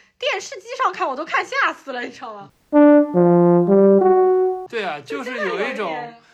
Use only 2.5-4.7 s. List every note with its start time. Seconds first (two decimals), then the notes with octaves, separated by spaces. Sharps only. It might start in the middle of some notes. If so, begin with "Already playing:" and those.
2.73 D4
3.15 F3
3.68 G3
4.01 F#4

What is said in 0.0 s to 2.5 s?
电视机上看，我都看吓死了，你知道吗？